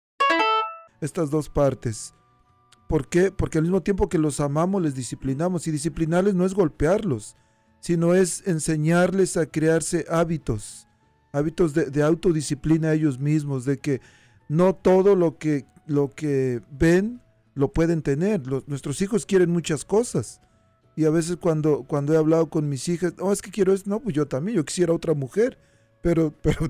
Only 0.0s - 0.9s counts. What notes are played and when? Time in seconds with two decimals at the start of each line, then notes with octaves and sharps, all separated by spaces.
0.20 C#5
0.30 E4
0.39 A4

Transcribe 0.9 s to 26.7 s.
estas dos partes. ¿Por qué? Porque al mismo tiempo que los amamos, les disciplinamos. Y disciplinarles no es golpearlos, sino es enseñarles a crearse hábitos, hábitos de, de autodisciplina a ellos mismos, de que no todo lo que, lo que ven lo pueden tener. Nuestros hijos quieren muchas cosas. Y a veces cuando, cuando he hablado con mis hijas, no, es que quiero esto, no, pues yo también, yo quisiera otra mujer, pero, pero